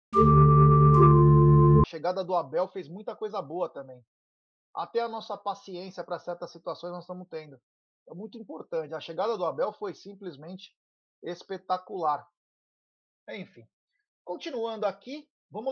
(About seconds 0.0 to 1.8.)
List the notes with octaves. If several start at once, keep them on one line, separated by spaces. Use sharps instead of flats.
D2 D3 G4
F4